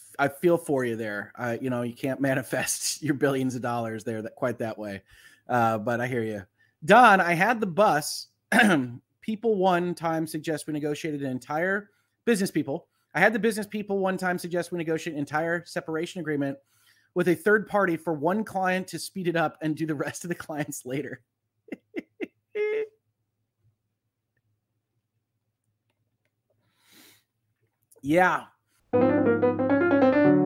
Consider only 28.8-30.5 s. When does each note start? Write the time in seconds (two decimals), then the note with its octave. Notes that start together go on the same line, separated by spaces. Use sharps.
28.93 G#2 B3
28.97 F3 C4
29.09 D4
29.18 C4
29.26 A#3
29.42 B3
29.59 C4
29.70 C#4
29.81 F4
29.91 C#4
30.02 C4
30.12 D4
30.24 D3 F#3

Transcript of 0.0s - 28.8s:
I feel for you there. Uh, you know you can't manifest your billions of dollars there that quite that way, uh, but I hear you. Don, I had the bus. people one time suggest we negotiated an entire business people. I had the business people one time suggest we negotiate an entire separation agreement with a third party for one client to speed it up and do the rest of the clients later. yeah.